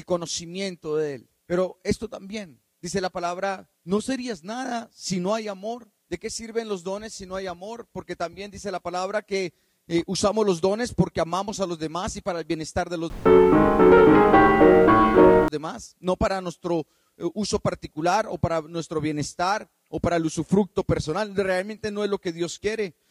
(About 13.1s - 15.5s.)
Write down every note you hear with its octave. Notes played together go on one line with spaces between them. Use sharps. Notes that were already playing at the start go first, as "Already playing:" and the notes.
F#2 A4
D#3 G#3
F#2 A4
A#4
A4
D#3 G#3
G#4
A2 G4
F#3 A#3 D#4
A2
F#3 A#3 D#4